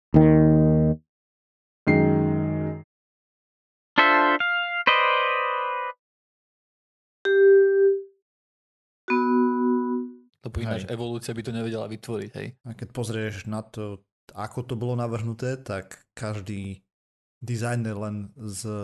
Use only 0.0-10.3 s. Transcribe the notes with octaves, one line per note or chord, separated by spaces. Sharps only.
D#2 D#3
F#2 D#3 G#3 C7
D4 F4 A4 C5 E5
F5
B4 C5 D5 D#5
G4
B3 F#4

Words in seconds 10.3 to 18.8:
lebo ináč Hej. evolúcia by to nevedela vytvoriť, hej. A keď pozrieš na to, ako to bolo navrhnuté, tak každý dizajner len s